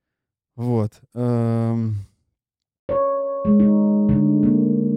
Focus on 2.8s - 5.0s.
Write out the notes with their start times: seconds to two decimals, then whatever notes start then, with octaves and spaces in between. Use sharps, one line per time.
2.89 C#5
3.45 G#3
3.60 D#4
4.09 D3
4.43 A#3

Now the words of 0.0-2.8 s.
Вот. Эм,